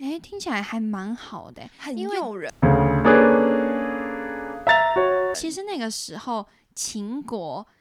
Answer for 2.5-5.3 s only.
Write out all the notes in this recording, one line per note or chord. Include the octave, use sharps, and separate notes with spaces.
D2 C#3
A#3 C#4 D4 G#4 A4 B4
E5 A#5 A6 F7
F#4 C#5